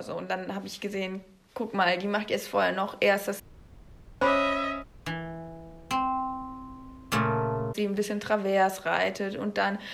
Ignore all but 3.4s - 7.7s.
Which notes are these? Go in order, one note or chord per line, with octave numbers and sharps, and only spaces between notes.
C#4 C5 D#5 E5 B5 D6
E3
C4
A#2 C#3 A3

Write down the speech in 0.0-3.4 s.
So, und dann habe ich gesehen, guck mal, die macht jetzt vorher noch erst, dass